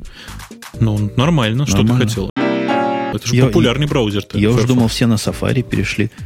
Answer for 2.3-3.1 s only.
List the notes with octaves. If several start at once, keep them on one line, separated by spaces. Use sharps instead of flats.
C3 G3 A#3 E4
A#2 G3 C#4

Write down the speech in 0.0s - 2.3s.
Ну, нормально. Что ты хотел?